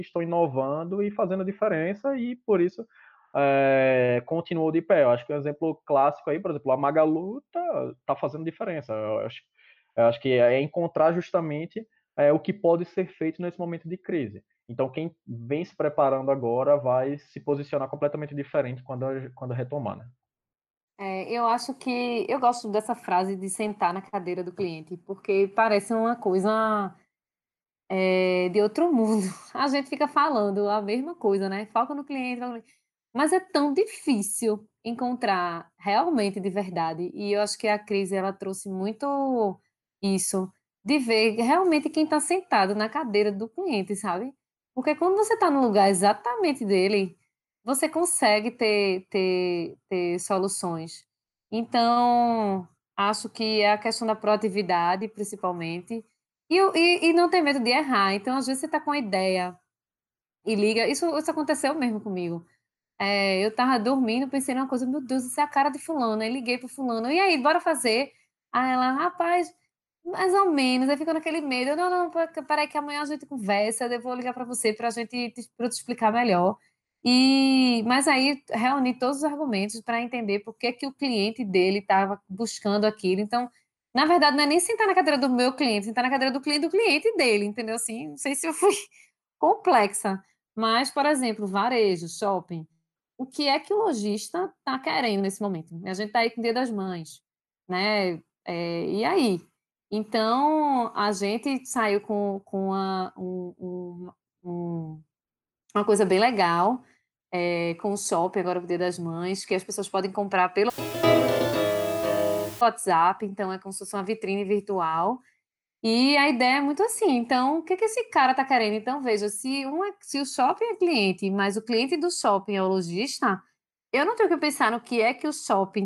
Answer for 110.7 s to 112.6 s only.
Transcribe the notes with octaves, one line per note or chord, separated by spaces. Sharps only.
E4 G#4
F4
E2 C3 E3 G#3 E4 G#4
C4 E4
D4 F4
D4 F4
G#2 F3 G#3 E4 G#4
G#2 F3 G#3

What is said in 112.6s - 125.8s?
WhatsApp, então é como se fosse uma vitrine virtual. E a ideia é muito assim. Então, o que, que esse cara está querendo? Então, veja, se, se o shopping é cliente, mas o cliente do shopping é o lojista, eu não tenho que pensar no que é que o shopping